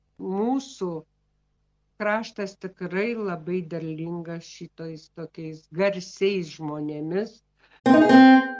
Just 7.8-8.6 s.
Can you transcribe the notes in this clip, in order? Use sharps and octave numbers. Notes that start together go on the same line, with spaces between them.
C4
D#4
G#4
C4